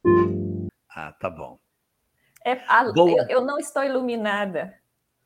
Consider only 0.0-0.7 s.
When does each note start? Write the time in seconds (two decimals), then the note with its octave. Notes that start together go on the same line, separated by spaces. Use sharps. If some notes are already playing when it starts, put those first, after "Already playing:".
0.04 G2 F3 A3 D4 F4 G4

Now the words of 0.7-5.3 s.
Ah, tá bom. É, a, eu, eu não estou iluminada.